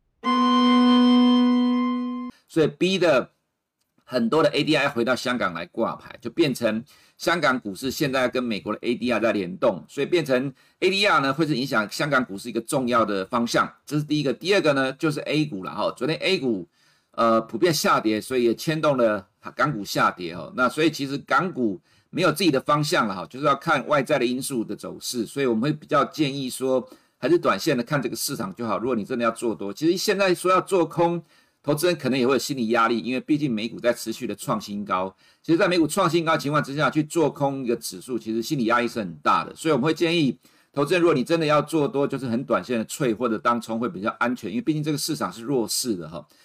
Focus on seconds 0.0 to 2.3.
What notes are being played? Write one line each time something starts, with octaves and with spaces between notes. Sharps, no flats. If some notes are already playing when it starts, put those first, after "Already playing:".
B3 C6